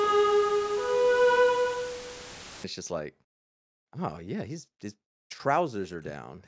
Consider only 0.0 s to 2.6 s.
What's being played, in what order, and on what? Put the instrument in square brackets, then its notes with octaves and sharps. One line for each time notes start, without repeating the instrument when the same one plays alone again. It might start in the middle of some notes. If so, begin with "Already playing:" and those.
Already playing: [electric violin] G#4
B4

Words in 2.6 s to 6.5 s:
It's just like, oh yeah, he's his trousers are down.